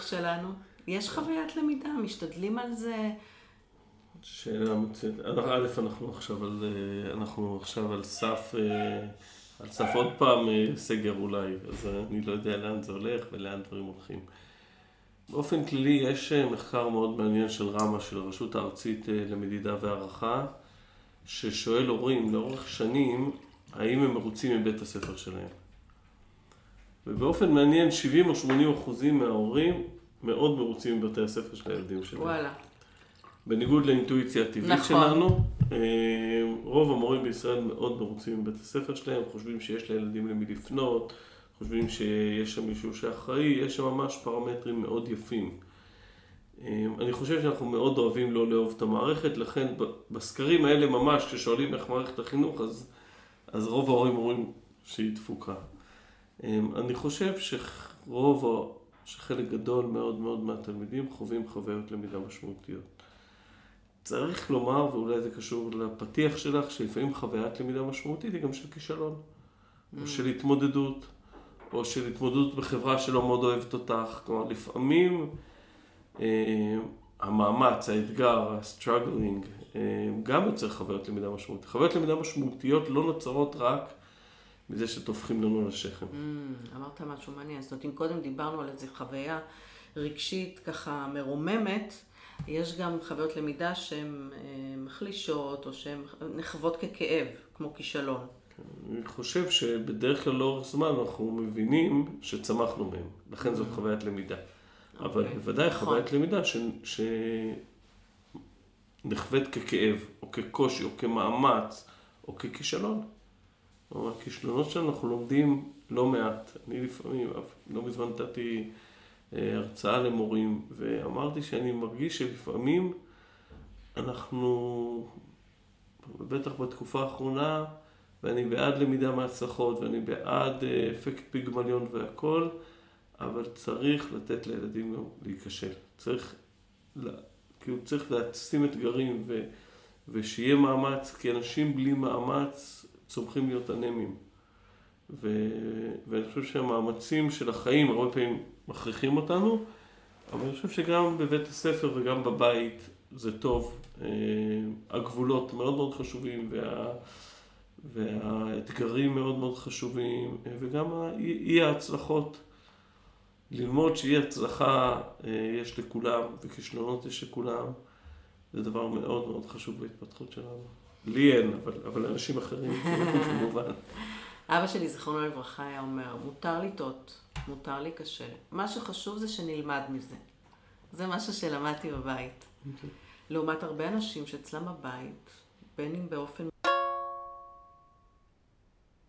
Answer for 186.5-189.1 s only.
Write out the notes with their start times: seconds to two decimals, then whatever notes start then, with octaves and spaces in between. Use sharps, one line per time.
186.64 F4 C#5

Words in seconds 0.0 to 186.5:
שלנו? יש חוויית למידה, משתדלים על זה? שאלה. אנחנו- א', אנחנו עכשיו על, אה, אנחנו עכשיו על סף, אה, על סף עוד פעם אה, סגר אולי, אז אני לא יודע לאן זה הולך ולאן דברים הולכים. באופן כללי יש אה, מחקר מאוד מעניין של רמ"א, של הרשות הארצית אה, למדידה והערכה, ששואל הורים לאורך שנים, האם הם מרוצים מבית הספר שלהם. ובאופן מעניין, 70 או 80 אחוזים מההורים מאוד מרוצים מבתי הספר של הילדים שלהם. וואלה. בניגוד לאינטואיציה הטבעית נכון. שלנו, אה, רוב המורים בישראל מאוד מרוצים מבית הספר שלהם, חושבים שיש לילדים למי לפנות, חושבים שיש שם מישהו שאחראי, יש שם ממש פרמטרים מאוד יפים. אה, אני חושב שאנחנו מאוד אוהבים לא לאהוב את המערכת, לכן בסקרים האלה ממש, כששואלים איך מערכת החינוך, אז, אז רוב ההורים אומרים שהיא תפוקה. אה, אני חושב שרוב, שחלק גדול מאוד מאוד מהתלמידים חווים חוויות למידה משמעותיות. צריך לומר, ואולי זה קשור לפתיח שלך, שלפעמים חוויית למידה משמעותית היא גם של כישלון, או של התמודדות, או של התמודדות בחברה שלא מאוד אוהבת אותך. כלומר, לפעמים אה, המאמץ, האתגר, ה struggling, גם יוצר חוויות למידה משמעותיות. חוויות למידה משמעותיות לא נוצרות רק מזה שטופחים לנו על השכם. Mm, אמרת משהו מעניין. זאת אומרת, אם קודם דיברנו על איזו חוויה רגשית ככה מרוממת, יש גם חוויות למידה שהן אה, מחלישות, או שהן נחוות ככאב, כמו כישלון. אני חושב שבדרך כלל לאורך זמן אנחנו מבינים שצמחנו מהם, לכן זאת mm. חוויית למידה. Okay. אבל אוקיי. בוודאי נכון. חוויית למידה שנחווית ככאב, או כקושי, או כמאמץ, או ככישלון. כלומר, הכישלונות שלנו אנחנו לומדים לא מעט. אני לפעמים, לא מזמן נתתי אה, הרצאה למורים, ואמרתי שאני מרגיש שלפעמים אנחנו, בטח בתקופה האחרונה, ואני בעד למידה מהצלחות, ואני בעד אה, אפקט פיגמליון והכל, אבל צריך לתת לילדים גם להיכשל. צריך, כאילו צריך להשים אתגרים ו, ושיהיה מאמץ, כי אנשים בלי מאמץ צומחים להיות אנמים. ו... ואני חושב שהמאמצים של החיים הרבה פעמים מכריחים אותנו, אבל אני חושב שגם בבית הספר וגם בבית זה טוב. אה, הגבולות מאוד מאוד חשובים וה... והאתגרים מאוד מאוד חשובים וגם אי ההצלחות. ללמוד שאי הצלחה אה, יש לכולם וכישלונות יש לכולם, זה דבר מאוד מאוד חשוב בהתפתחות שלנו. לי אין, אבל, אבל אנשים אחרים כמובן. אבא שלי, זיכרונו לברכה, היה אומר, מותר לטעות, מותר להיכשל. מה שחשוב זה שנלמד מזה. זה משהו שלמדתי בבית. אוקיי. לעומת הרבה אנשים שאצלם בבית, בין אם באופן